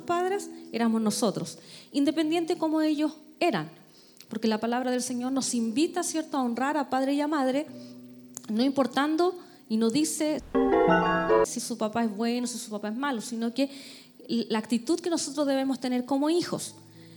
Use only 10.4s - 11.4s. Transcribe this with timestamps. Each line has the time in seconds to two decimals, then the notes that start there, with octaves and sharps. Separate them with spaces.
10.55 C4 G4 A#4 G5
10.72 E4 A4 B4 F5 G#5
10.87 F3 E5 A5 E6 F#6 F7
11.02 C#6 G#6
11.28 F4 A4 C#5 E5 B5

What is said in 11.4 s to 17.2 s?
si su papá es bueno, si su papá es malo, sino que la actitud que nosotros debemos tener como hijos.